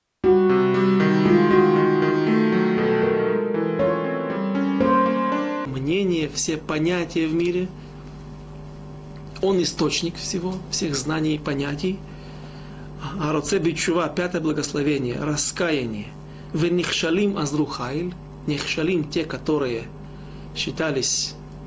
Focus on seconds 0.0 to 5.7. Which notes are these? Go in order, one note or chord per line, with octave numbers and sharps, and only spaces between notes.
G3 F#4
C3
G3
D#3
G#3 F4
D#3 F#4
D#3
D#3
A3
F#3
B2 A4
B2 A#4
G#3
E3
F4 C#5
C4
G3
C#4
A#3 C5
A#3
D4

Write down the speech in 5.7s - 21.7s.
мнения, все понятия в мире. Он источник всего, всех знаний и понятий. Ароце бичува, пятое благословение, раскаяние. Венихшалим азрухайль, нихшалим те, которые считались